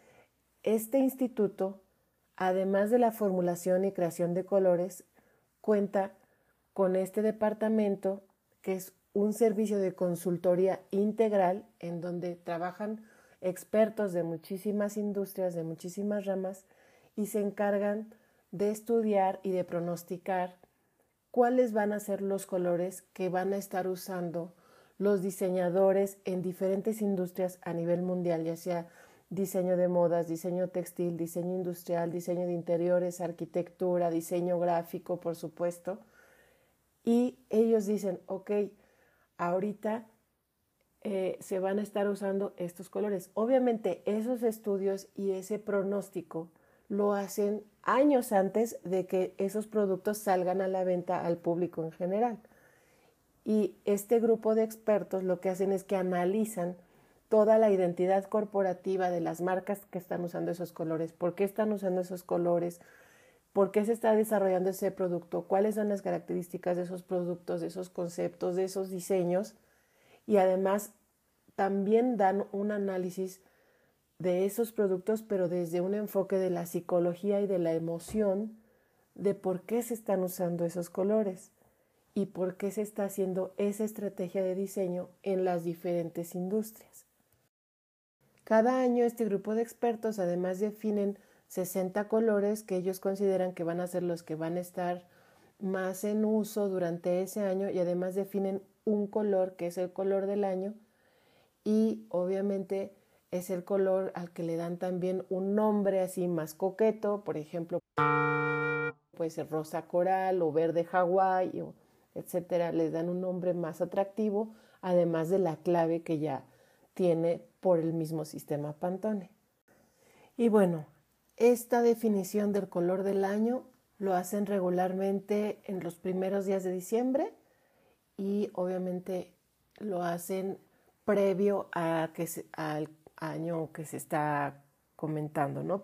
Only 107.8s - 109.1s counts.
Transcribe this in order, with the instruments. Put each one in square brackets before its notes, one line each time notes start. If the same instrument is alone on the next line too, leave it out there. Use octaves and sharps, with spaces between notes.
[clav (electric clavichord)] D3 [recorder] A#4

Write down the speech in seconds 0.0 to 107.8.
Este instituto, además de la formulación y creación de colores, cuenta con este departamento que es un servicio de consultoría integral en donde trabajan expertos de muchísimas industrias, de muchísimas ramas y se encargan de estudiar y de pronosticar cuáles van a ser los colores que van a estar usando los diseñadores en diferentes industrias a nivel mundial, ya sea diseño de modas, diseño textil, diseño industrial, diseño de interiores, arquitectura, diseño gráfico, por supuesto. Y ellos dicen, ok, ahorita eh, se van a estar usando estos colores. Obviamente esos estudios y ese pronóstico lo hacen años antes de que esos productos salgan a la venta al público en general. Y este grupo de expertos lo que hacen es que analizan toda la identidad corporativa de las marcas que están usando esos colores, por qué están usando esos colores, por qué se está desarrollando ese producto, cuáles son las características de esos productos, de esos conceptos, de esos diseños. Y además también dan un análisis de esos productos, pero desde un enfoque de la psicología y de la emoción de por qué se están usando esos colores y por qué se está haciendo esa estrategia de diseño en las diferentes industrias. Cada año este grupo de expertos además definen 60 colores que ellos consideran que van a ser los que van a estar más en uso durante ese año y además definen un color que es el color del año y obviamente es el color al que le dan también un nombre así más coqueto, por ejemplo